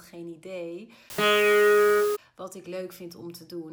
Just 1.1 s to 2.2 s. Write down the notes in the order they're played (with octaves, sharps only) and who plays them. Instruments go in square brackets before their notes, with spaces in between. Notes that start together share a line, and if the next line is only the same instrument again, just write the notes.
[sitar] G#3